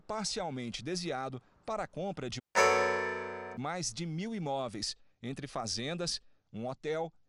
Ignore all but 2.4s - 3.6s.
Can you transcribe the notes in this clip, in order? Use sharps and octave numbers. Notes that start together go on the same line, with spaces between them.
F#2 B3 A4 C#5 D5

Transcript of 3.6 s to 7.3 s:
mais de mil imóveis, entre fazendas, um hotel